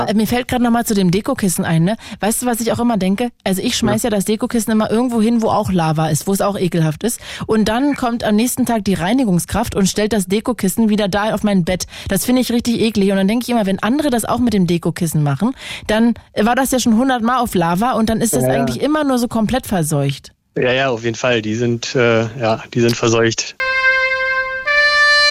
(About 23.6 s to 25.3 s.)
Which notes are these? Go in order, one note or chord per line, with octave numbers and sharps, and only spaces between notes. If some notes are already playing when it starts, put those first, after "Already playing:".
Already playing: C5
D5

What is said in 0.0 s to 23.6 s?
äh, mir fällt gerade noch mal zu dem Dekokissen ein, ne? Weißt du, was ich auch immer denke? Also ich schmeiß ja. das Dekokissen immer irgendwo hin, wo auch Lava ist, wo es auch ekelhaft ist. Und dann kommt am nächsten Tag die Reinigungskraft und stellt das Dekokissen wieder da auf mein Bett. Das finde ich richtig eklig. Und dann denke ich immer, wenn andere das auch mit dem Dekokissen machen, dann war das ja schon hundertmal auf Lava und dann ist es Ja, ja. eigentlich immer nur so komplett verseucht. Ja, ja, auf jeden Fall. Die sind, äh, ja, die sind verseucht.